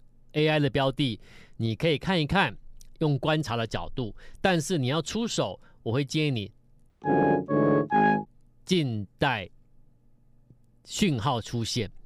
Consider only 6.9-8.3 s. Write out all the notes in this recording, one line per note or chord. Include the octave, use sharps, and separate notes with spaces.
G#1 F#2 D3 F3 G3 G#5
D2 G#2 D3 E3 G#3 C#5
G#1 G#5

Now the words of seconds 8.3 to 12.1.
静待讯号出现。